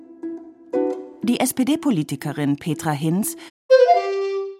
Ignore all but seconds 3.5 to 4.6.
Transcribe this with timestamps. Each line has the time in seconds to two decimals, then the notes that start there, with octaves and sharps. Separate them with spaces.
3.70 C5
3.78 B4
3.87 F5
3.95 G4